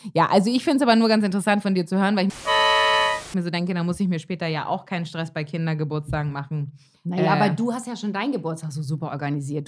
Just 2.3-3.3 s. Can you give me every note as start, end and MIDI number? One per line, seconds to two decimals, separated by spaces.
2.47 3.16 69
2.47 3.16 73
2.47 3.16 75
2.47 3.16 81
2.47 3.16 83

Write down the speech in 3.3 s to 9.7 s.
mir so denke, da muss ich mir später ja auch keinen Stress bei Kindergeburtstagen machen. Naja, Äh. aber du hast ja schon deinen Geburtstag so super organisiert.